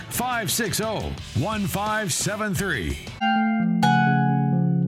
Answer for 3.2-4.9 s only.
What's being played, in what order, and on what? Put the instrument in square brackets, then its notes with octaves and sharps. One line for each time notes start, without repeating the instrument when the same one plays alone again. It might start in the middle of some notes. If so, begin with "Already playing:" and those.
Already playing: [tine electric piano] A3 [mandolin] F5 G5
[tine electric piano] A3
F3
[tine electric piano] C#3 [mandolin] F#5 G#5
[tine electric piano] C#3
C#3
F3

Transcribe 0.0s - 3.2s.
560 1573.